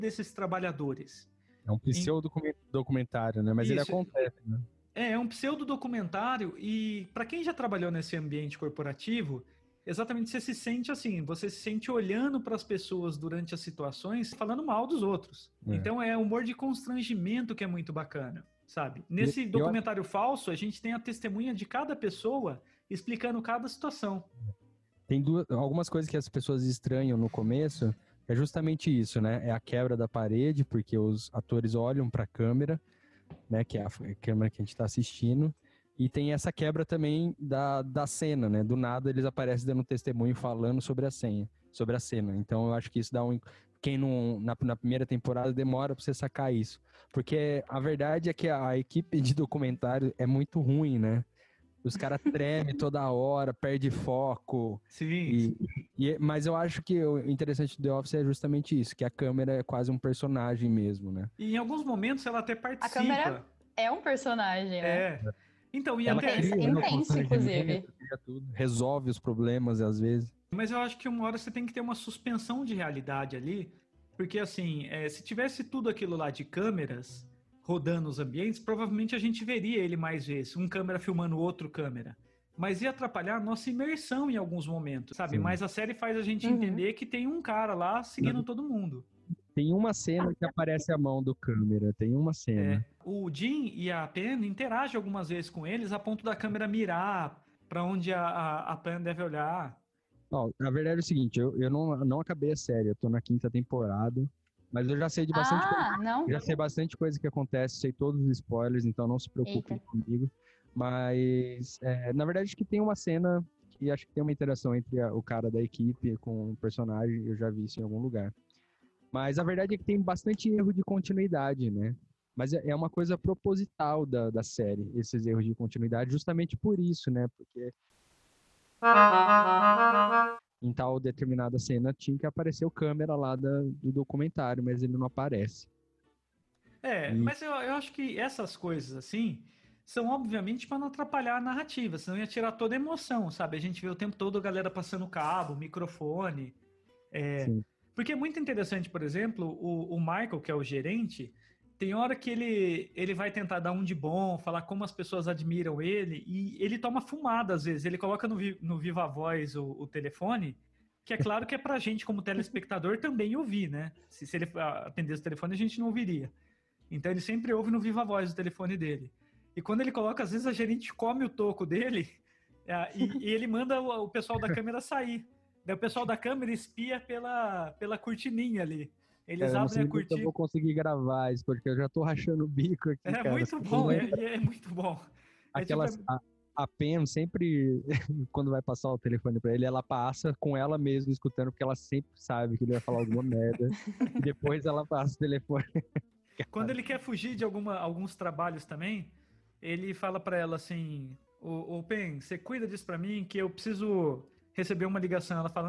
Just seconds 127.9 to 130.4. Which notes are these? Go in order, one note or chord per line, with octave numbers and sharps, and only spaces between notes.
A#3
G#3
F#3
G#3
F#3
G#3
A#3
G#3
A#3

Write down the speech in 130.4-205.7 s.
em tal determinada cena tinha que aparecer o câmera lá da, do documentário, mas ele não aparece. É, e... mas eu, eu acho que essas coisas assim são obviamente para não atrapalhar a narrativa, senão ia tirar toda a emoção, sabe? A gente vê o tempo todo a galera passando cabo, microfone. É, porque é muito interessante, por exemplo, o, o Michael, que é o gerente, tem hora que ele, ele vai tentar dar um de bom, falar como as pessoas admiram ele, e ele toma fumada às vezes. Ele coloca no, no Viva Voz o, o telefone, que é claro que é pra gente, como telespectador, também ouvir, né? Se, se ele atendesse o telefone, a gente não ouviria. Então ele sempre ouve no viva voz o telefone dele. E quando ele coloca, às vezes a gerente come o toco dele é, e, e, ele manda o, o, pessoal da câmera sair. Daí o pessoal da câmera espia pela, pela cortininha ali. Eles é, abrem a cortina. Eu vou conseguir gravar isso, porque eu já tô rachando o bico aqui. É cara. muito bom, é, é, muito bom. É Aquelas, tipo... a, a Pen sempre, quando vai passar o telefone para ele, ela passa com ela mesma escutando, porque ela sempre sabe que ele vai falar alguma merda. e depois ela passa o telefone. Quando ele quer fugir de alguma, alguns trabalhos também, ele fala para ela assim: o Pen, você cuida disso para mim que eu preciso receber uma ligação. Ela fala,